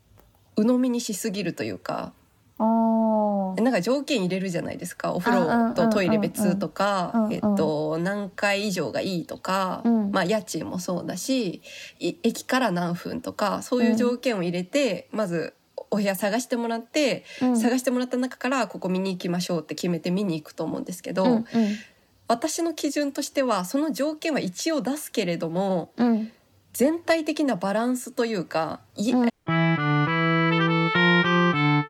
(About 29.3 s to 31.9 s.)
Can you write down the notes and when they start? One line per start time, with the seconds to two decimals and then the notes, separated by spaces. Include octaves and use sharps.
29.48 E3 E4
29.77 D3 D4
30.07 E3 E4
30.51 A4
30.60 G4
30.68 A4
30.95 F3 A#4
31.24 F3 G4
31.53 D3 A4